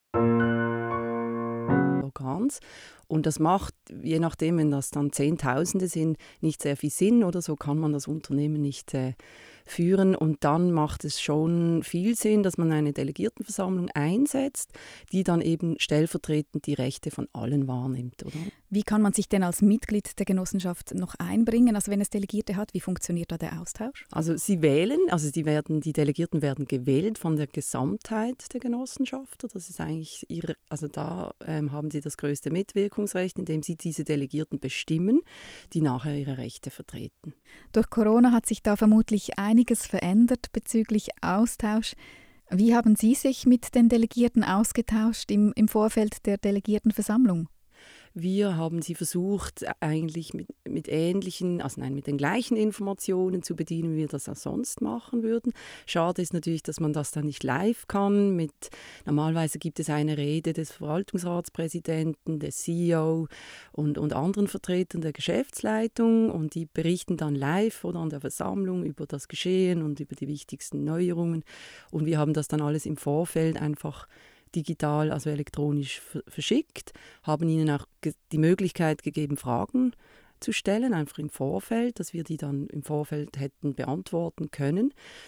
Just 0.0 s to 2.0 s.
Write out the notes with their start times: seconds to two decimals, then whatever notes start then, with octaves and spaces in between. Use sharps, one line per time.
0.14 A#2 A#3 E6
0.40 F#6
0.91 C#6
1.68 C#3 F#3 B3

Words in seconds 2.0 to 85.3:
Organs. Und das macht, je nachdem, wenn das dann Zehntausende sind, nicht sehr viel Sinn oder so kann man das Unternehmen nicht äh, führen. Und dann macht es schon viel Sinn, dass man eine Delegiertenversammlung einsetzt, die dann eben stellvertretend die Rechte von allen wahrnimmt. Oder? Wie kann man sich denn als Mitglied der Genossenschaft noch einbringen? Also wenn es Delegierte hat, wie funktioniert da der Austausch? Also sie wählen, also die, werden, die Delegierten werden gewählt von der Gesamtheit der Genossenschafter. Das ist eigentlich ihre, also da ähm, haben sie das größte Mitwirkung Mitwirkungsrecht, indem sie diese Delegierten bestimmen, die nachher ihre Rechte vertreten. Durch Corona hat sich da vermutlich einiges verändert bezüglich Austausch. Wie haben Sie sich mit den Delegierten ausgetauscht im, im Vorfeld der Delegiertenversammlung? Wir haben sie versucht, eigentlich mit, mit ähnlichen, also nein, mit den gleichen Informationen zu bedienen, wie wir das auch sonst machen würden. Schade ist natürlich, dass man das dann nicht live kann. Mit, normalerweise gibt es eine Rede des Verwaltungsratspräsidenten, des CEO und, und anderen Vertretern der Geschäftsleitung und die berichten dann live oder an der Versammlung über das Geschehen und über die wichtigsten Neuerungen. Und wir haben das dann alles im Vorfeld einfach digital, also elektronisch verschickt, haben ihnen auch die Möglichkeit gegeben, Fragen zu stellen, einfach im Vorfeld, dass wir die dann im Vorfeld hätten beantworten können.